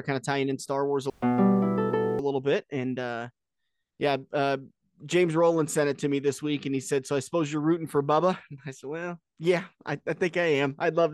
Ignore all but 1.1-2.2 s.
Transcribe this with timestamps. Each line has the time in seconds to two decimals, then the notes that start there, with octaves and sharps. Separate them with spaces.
1.22 B2
1.38 G3
1.62 E4
1.78 A4
1.93 A4